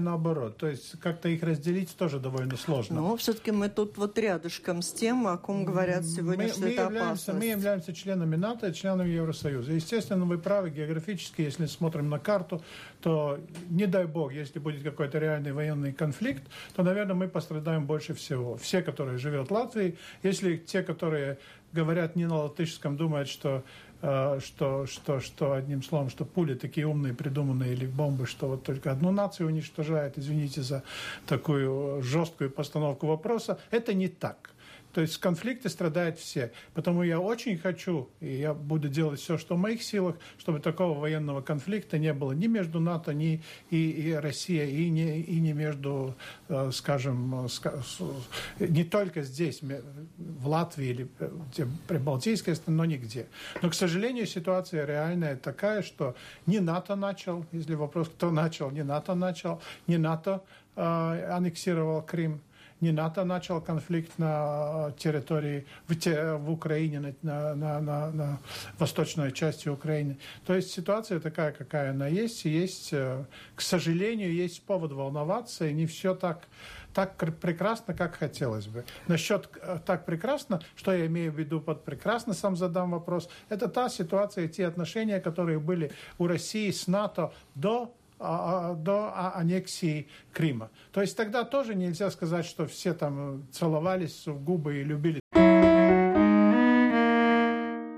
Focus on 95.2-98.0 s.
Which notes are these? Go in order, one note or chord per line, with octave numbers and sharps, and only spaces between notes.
F#3 E4
E4
F#3
F#4
G#3 D#4
B3
A#3